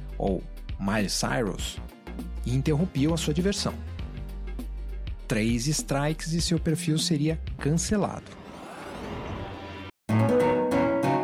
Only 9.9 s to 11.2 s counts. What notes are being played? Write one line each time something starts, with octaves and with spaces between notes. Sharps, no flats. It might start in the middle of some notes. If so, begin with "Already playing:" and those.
A2 F#3 D#4
C#4
B3 D#4
D#2 D#3 F#3
E2 B2 F#3 C#4 E4
C#3 F#3 D#4 F#4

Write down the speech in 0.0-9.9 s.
ou Miley Cyrus, e interrompiam a sua diversão. Três strikes e seu perfil seria cancelado.